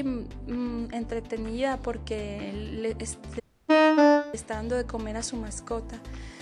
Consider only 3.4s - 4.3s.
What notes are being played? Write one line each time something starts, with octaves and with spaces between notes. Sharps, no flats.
D#4
D4